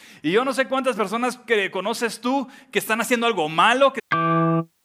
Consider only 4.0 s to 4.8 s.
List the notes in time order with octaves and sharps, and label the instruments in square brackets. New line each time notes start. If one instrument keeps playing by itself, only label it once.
[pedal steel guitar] E3 D6 G6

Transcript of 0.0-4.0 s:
Y yo no sé cuántas personas que conoces tú que están haciendo algo malo, que